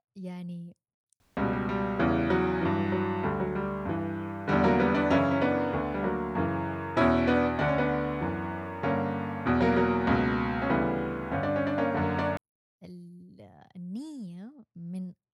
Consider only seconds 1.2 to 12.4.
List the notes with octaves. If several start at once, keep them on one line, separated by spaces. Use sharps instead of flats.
C#2 B2 G3
G3
G3
E2 C#3 E3
F#3
G2 E3
F#3
D2 D3 G3
F#3
G3
G2 E3
E2 D3 G3
F#3 A#3
G3 B3
B3 D4
F#2 C#3 E3 C#4 E4
C#4
B3 D4
D2 D3
G3
F#3 A#3
F#2 C#3 E3
E2 B2 C#4 E4
B3 D4
D2 D3 D4
C#4
B3 D4
F#2 E3
G2 D3 A#3 C#4
E2 B2
F#3 A#3
F#3 A#3
C#2 B2
C#4
D2 C#3 E3 G3 B3
G2 D3 C#4
D4
C#4
D4
A#3 C#4
F#2 D3
D4